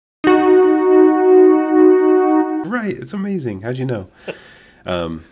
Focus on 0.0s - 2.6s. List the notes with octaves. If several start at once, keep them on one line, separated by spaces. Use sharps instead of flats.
D#4 F#4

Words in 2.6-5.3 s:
right. It's amazing. How'd you know? Um,